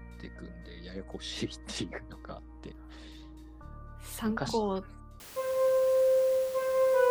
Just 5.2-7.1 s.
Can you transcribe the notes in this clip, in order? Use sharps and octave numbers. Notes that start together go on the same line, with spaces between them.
C5
C5
B4